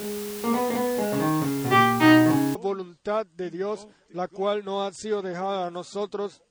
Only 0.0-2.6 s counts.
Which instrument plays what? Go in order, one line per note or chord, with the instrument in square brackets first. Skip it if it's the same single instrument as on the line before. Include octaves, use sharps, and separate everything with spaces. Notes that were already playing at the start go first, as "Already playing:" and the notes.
Already playing: [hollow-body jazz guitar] G#3
A#3
B3
A#3
B3
G#3
C#3
D#3
C#3
B2
[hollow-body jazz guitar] A#2 [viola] G4
[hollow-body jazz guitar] B2 [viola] D#4
[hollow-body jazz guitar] D#3
C#3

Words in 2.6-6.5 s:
voluntad de Dios, la cual no ha sido dejada a nosotros